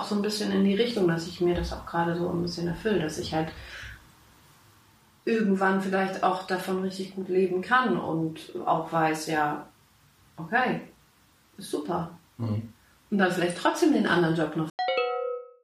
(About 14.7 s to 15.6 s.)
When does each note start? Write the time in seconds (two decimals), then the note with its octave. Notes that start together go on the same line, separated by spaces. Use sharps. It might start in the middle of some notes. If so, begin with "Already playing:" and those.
14.79 F#5
14.88 C5
14.97 B4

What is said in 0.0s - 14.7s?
so ein bisschen in die Richtung, dass ich mir das auch gerade so ein bisschen erfülle, dass ich halt irgendwann vielleicht auch davon richtig gut leben kann und auch weiß, ja, okay, ist super. Mhm. Und dann vielleicht trotzdem den anderen Job noch